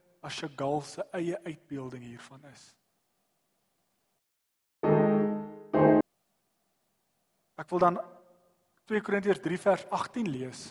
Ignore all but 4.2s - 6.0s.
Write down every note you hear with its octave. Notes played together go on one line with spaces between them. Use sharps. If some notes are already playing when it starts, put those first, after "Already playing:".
D#3 G#3 D#4 A4 D#5
D#3 A3 D#4 G#4 C5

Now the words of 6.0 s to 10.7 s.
Ek wil dan 2 Korintiërs 3 vers 18 lees